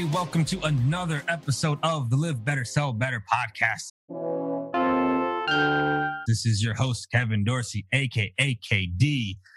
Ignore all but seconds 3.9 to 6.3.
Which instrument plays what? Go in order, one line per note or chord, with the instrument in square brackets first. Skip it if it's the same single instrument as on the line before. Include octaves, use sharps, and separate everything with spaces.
[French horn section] B2 E3 C#4
[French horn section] D#2 C4 [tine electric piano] F4 [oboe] A4
[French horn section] D2 D3 [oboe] G5 [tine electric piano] F6 G6